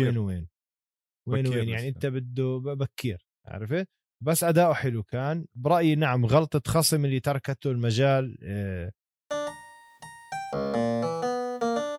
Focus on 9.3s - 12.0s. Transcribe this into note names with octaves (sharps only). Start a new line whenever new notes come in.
D4
A#5
A#5
G5
C#2
A#2
E3
B3
A#3
D4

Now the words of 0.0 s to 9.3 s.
وين وين؟ وين وين؟ يعني. أنت بده بكير عرفت؟ بس أداؤه حلو كان. برأيي نعم غلطة خصم اللي تركته المجال آه،